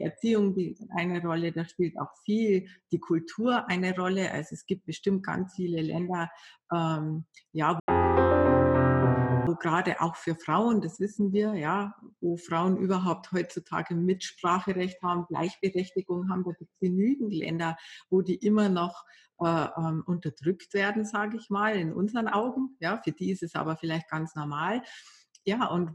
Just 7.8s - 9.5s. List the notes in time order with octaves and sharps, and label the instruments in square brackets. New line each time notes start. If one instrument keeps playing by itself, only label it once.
[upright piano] F2 G#4
G4
F2 C4
D4
C3 C4
C3
B2
B2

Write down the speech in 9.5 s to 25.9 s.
wo gerade auch für Frauen, das wissen wir, ja, wo Frauen überhaupt heutzutage Mitspracherecht haben, Gleichberechtigung haben, da gibt es genügend Länder, wo die immer noch äh, ähm, unterdrückt werden, sage ich mal, in unseren Augen. Ja, für die ist es aber vielleicht ganz normal. Ja, und